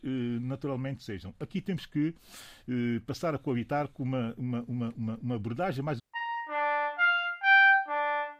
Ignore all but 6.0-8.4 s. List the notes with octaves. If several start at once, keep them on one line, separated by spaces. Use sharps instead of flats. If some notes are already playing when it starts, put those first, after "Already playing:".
A#5
D4
F5
G5
D4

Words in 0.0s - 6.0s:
eh, naturalmente sejam. Aqui temos que eh, passar a coabitar com uma, uma, uma, uma, abordagem mais